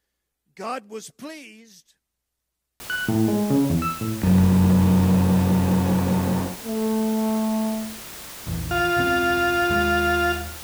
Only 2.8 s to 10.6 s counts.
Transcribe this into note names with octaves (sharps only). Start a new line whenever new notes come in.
F#6
A2
G#3
C#3
E2
E6
A2
F1 F#2
A3
A#1 E2
F4
E1 C#2 C4
D#2 G#3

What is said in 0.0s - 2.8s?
God was pleased